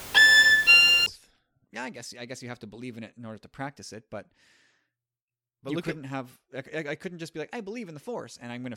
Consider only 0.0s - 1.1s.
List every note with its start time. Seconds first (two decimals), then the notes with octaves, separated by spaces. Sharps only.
0.15 A6
0.67 F6